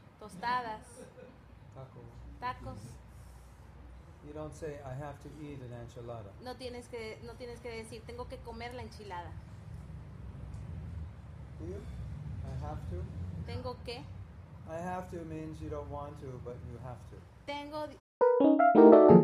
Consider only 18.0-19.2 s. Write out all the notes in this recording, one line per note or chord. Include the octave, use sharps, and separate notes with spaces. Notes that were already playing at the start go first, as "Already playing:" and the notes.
A#4 B4
C#4 D#4
E5 F5
A3 D#4 E4 F#4 G4 A#4
D#4 F#4 A4 D5 E5
D#3 F3 F#3 A#3 G#4 A4